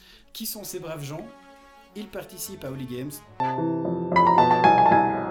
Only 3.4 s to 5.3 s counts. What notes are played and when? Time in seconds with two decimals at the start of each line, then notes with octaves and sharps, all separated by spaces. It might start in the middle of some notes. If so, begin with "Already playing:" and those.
Already playing: C3 A5
3.58 E3
3.85 F2
4.12 F2 B5
4.27 A#5
4.38 B2 A5
4.51 A5
4.64 C2 G#5
4.78 G#5
4.86 A5
4.91 C2 G#5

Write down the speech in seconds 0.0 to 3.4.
Qui sont ces braves gens? Ils participent à Holy Games